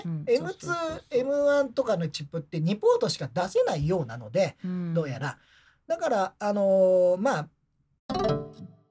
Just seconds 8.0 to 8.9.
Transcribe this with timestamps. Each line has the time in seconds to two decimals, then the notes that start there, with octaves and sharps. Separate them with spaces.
8.10 C4
8.15 F#4
8.19 G4
8.24 A3
8.29 D3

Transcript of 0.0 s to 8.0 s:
うん M2 そうそうそう、M1 とかのチップって2ポートしか出せないようなので、うんどうやら。だから、あのーまあ、